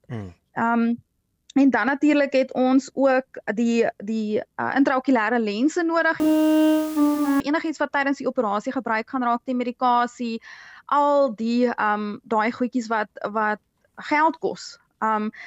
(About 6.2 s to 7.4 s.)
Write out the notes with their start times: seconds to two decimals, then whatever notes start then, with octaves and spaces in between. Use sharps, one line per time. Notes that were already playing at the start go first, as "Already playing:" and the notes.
Already playing: D#4
6.96 D4
7.16 D4
7.24 C#4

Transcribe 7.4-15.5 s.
Enigiets wat tydens die operasie gebruik gaan raak, die medikasie, al die ehm um, daai goedjies wat wat geld kos. Um